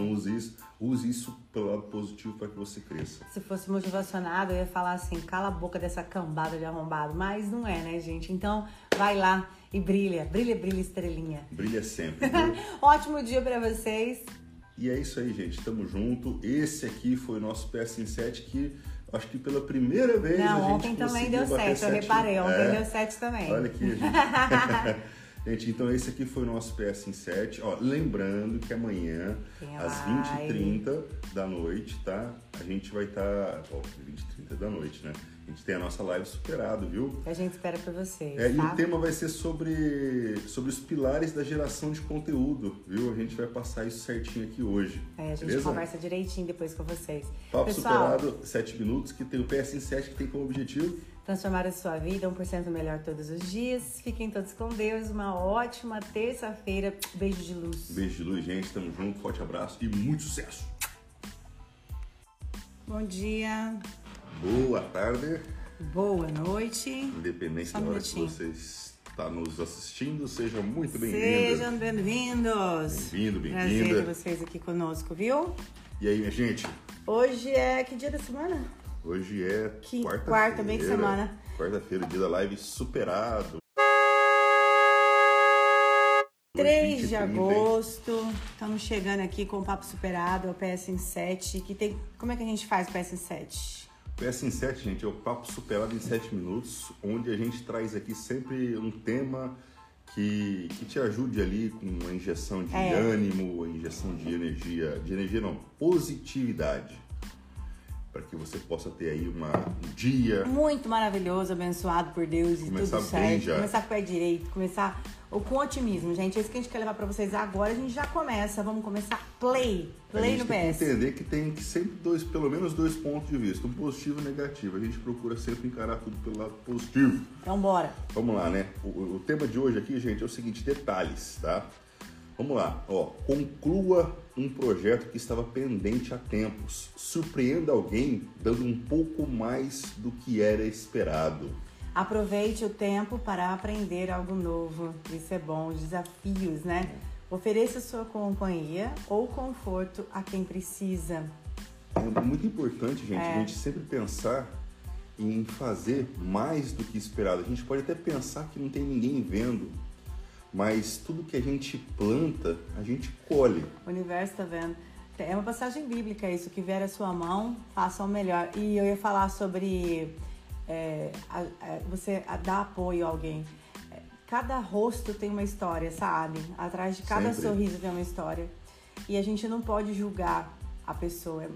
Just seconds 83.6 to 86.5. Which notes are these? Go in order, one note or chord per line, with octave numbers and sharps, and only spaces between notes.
G#4 C#5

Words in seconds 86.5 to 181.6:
3 hoje, de 20 30, hein? agosto. Estamos chegando aqui com o Papo Superado, o PS em 7. Que tem... Como é que a gente faz o PS em 7? PS em 7, gente, é o papo superado em 7 minutos, onde a gente traz aqui sempre um tema que, que te ajude ali com uma injeção de É. ânimo, uma injeção de energia, de energia não, positividade. Para que você possa ter aí uma, um dia Muito maravilhoso, abençoado por Deus e tudo certo. já. Começar com o pé direito, começar ou com otimismo, gente. É isso que a gente quer levar pra vocês agora. A gente já começa. Vamos começar play. Play no tem PS. que entender que tem que sempre dois, pelo menos dois pontos de vista, um positivo e um negativo. A gente procura sempre encarar tudo pelo lado positivo. Então bora. Vamos lá, né? O, o tema de hoje aqui, gente, é o seguinte, detalhes, tá? Vamos lá, ó. Conclua um projeto que estava pendente há tempos. Surpreenda alguém dando um pouco mais do que era esperado. Aproveite o tempo para aprender algo novo. Isso é bom. Os desafios, né? Ofereça sua companhia ou conforto a quem precisa. É muito importante, gente, é. a gente sempre pensar em fazer mais do que esperado. A gente pode até pensar que não tem ninguém vendo, mas tudo que a gente planta, a gente colhe. O universo está vendo. É uma passagem bíblica isso, que vier a sua mão, faça o melhor. E eu ia falar sobre é, a, a, você dar apoio a alguém. Cada rosto tem uma história, sabe? Atrás de cada Sempre. sorriso tem uma história. E a gente não pode julgar a pessoa.